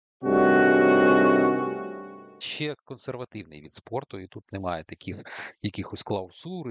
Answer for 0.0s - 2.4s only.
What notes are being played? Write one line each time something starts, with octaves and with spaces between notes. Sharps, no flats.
G2 C3 D#3 A3 C#4 F#4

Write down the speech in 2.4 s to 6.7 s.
ще консервативний від спорту, і тут немає таких якихось клаусур